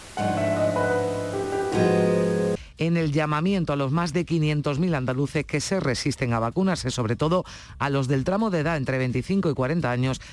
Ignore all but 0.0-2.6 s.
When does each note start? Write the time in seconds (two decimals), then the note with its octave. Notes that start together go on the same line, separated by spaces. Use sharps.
0.17 G#2 F3 A3 D4 F#5
0.37 E5
0.57 D#5
0.76 B4
1.33 G4
1.52 G4
1.72 G#2 F3 G#3 B3 F#4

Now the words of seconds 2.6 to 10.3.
en el llamamiento a los más de 500.000 andaluces que se resisten a vacunarse, sobre todo a los del tramo de edad entre 25 y 40 años,